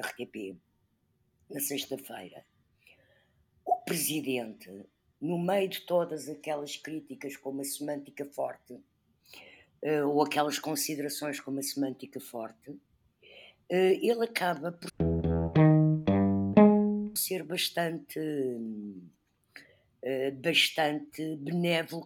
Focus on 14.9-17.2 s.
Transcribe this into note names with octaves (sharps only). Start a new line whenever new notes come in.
E2
E2
D#3
G2
G#3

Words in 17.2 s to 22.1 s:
ser bastante, uh, bastante benévolo